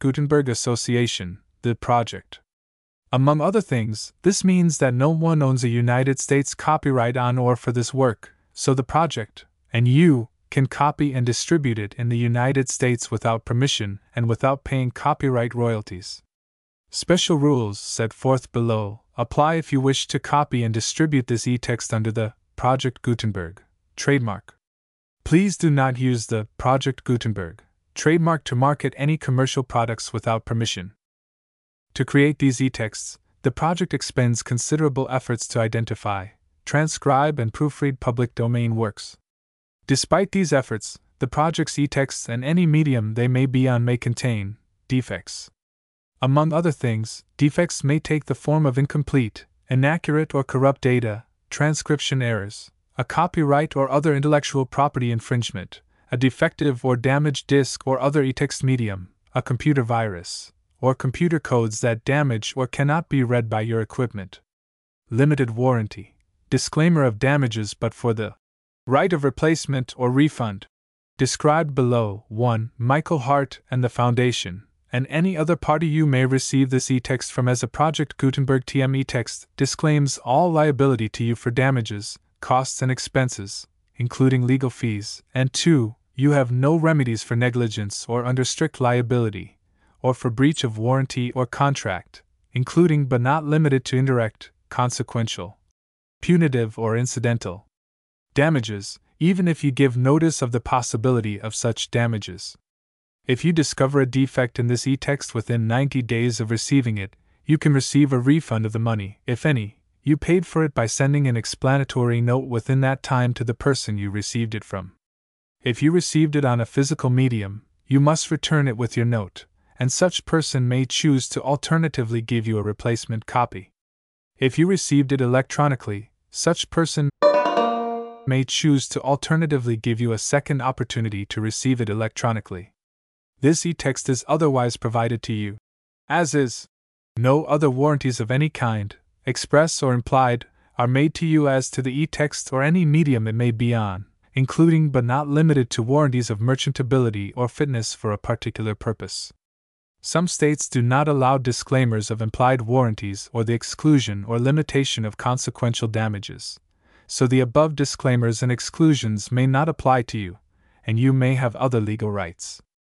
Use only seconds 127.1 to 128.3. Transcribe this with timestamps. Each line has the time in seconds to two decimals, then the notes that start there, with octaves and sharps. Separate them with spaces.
127.22 D5
127.34 B3
127.45 F4
127.57 A#3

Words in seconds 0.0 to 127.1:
Gutenberg Association, the project. Among other things, this means that no one owns a United States copyright on or for this work, so the project, and you, can copy and distribute it in the United States without permission and without paying copyright royalties. Special rules set forth below apply if you wish to copy and distribute this e-text under the Project Gutenberg trademark. Please do not use the Project Gutenberg trademark to market any commercial products without permission. To create these e-texts, the project expends considerable efforts to identify, transcribe, and proofread public domain works. Despite these efforts, the project's e-texts and any medium they may be on may contain defects. Among other things, defects may take the form of incomplete, inaccurate, or corrupt data, transcription errors, a copyright or other intellectual property infringement, a defective or damaged disk or other e-text medium, a computer virus, or computer codes that damage or cannot be read by your equipment. Limited warranty. Disclaimer of damages but for the Right of replacement or refund. Described below 1. Michael Hart and the Foundation, and any other party you may receive this e-text from as a Project Gutenberg TM e-text disclaims all liability to you for damages, costs and expenses, including legal fees, and 2. You have no remedies for negligence or under strict liability, or for breach of warranty or contract, including but not limited to indirect, consequential, punitive or incidental damages, even if you give notice of the possibility of such damages. If you discover a defect in this e text within 90 days of receiving it, you can receive a refund of the money, if any, you paid for it by sending an explanatory note within that time to the person you received it from. If you received it on a physical medium, you must return it with your note, and such person may choose to alternatively give you a replacement copy. If you received it electronically, such person